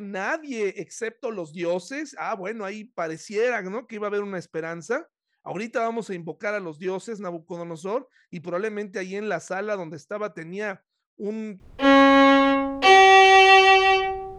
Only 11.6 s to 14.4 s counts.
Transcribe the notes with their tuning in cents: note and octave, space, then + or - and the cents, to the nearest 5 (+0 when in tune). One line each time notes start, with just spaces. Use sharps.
C#4 -20
G4 -35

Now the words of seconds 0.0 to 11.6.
nadie excepto los dioses. Ah, bueno, ahí pareciera, ¿no? Que iba a haber una esperanza. Ahorita vamos a invocar a los dioses Nabucodonosor y probablemente ahí en la sala donde estaba tenía un